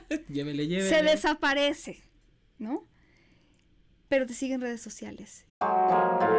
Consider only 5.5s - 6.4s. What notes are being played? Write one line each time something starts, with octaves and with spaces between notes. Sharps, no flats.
F#3 G#3 F#4 G4
F3 F#3 G#3 A#3
A2 F4 F5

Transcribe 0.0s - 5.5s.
llévele, llévele. se desaparece, ¿no? Pero te sigue en redes sociales.